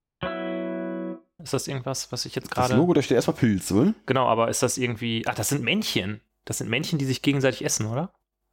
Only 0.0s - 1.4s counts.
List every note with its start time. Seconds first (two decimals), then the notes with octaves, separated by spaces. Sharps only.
0.23 F#3 B3 E4 E6